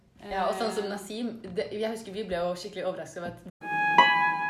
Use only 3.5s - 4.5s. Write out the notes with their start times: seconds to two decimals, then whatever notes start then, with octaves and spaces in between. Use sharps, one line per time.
3.66 G#5
3.98 B5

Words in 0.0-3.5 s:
Ja, og sånn som Eh, Nasim det, Jeg husker Vi ble jo skikkelig overrasket over